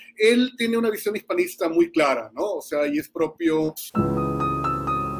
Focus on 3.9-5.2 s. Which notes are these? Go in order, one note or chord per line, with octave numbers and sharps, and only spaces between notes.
C#2 C#3 E3 G#3 B3 E6
D#6
D#6
E6
D#6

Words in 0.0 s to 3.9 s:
Él tiene una visión hispanista muy clara, ¿no? O sea, y es propio